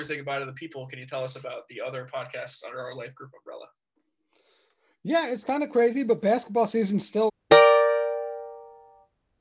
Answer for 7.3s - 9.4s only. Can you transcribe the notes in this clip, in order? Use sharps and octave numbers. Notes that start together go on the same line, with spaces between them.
A#4 D5 G5 A#5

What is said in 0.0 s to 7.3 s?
say goodbye to the people, can you tell us about the other podcasts under our Life Group umbrella? Yeah, it's kind of crazy, but basketball season's still